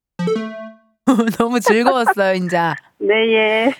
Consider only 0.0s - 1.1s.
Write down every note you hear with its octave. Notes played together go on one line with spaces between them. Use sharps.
F3
A4
A3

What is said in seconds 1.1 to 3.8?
너무 즐거웠어요, 인자. 네, 예.